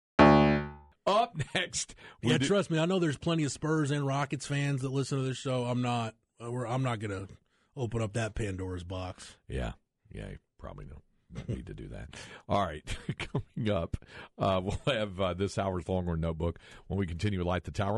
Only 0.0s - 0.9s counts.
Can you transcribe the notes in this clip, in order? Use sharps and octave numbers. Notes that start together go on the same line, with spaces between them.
D2